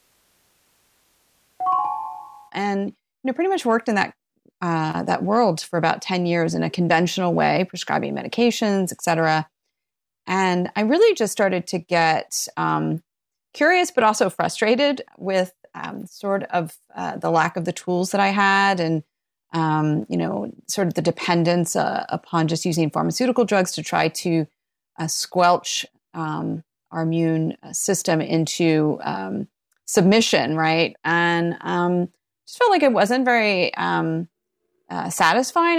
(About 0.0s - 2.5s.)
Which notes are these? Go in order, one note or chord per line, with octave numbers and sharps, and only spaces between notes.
F#5
C#6
C6
G#5
A5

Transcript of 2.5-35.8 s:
And, you know, pretty much worked in that, uh, that world for about 10 years in a conventional way, prescribing medications, et cetera. And I really just started to get um, curious, but also frustrated with um, sort of uh, the lack of the tools that I had and um, you know, sort of the dependence uh, upon just using pharmaceutical drugs to try to uh, squelch um, our immune uh, system into um, submission, right? And um, just felt like it wasn't very um, uh, satisfying.